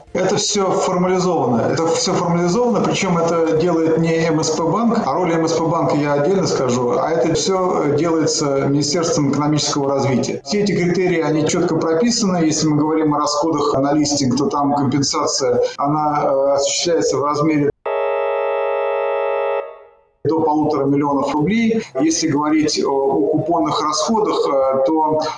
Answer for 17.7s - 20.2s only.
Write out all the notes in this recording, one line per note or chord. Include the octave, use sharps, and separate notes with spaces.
G#4 A#4 C#5 D#5 E5 A5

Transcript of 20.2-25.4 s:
до полутора миллионов рублей. Если говорить о, купонных расходах, э, то